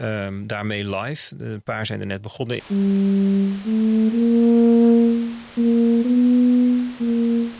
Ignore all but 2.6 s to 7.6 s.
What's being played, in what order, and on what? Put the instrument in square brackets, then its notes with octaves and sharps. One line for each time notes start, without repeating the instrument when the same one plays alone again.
[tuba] G3
A3
A#3
A#3
B3
A#3